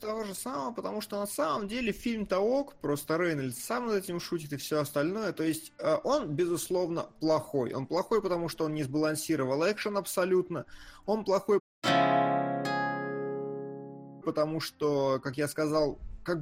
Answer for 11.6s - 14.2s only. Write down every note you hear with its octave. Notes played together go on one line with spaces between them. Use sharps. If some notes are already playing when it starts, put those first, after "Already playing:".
C#3 F3 G#3 B3 C#4 E4
G#4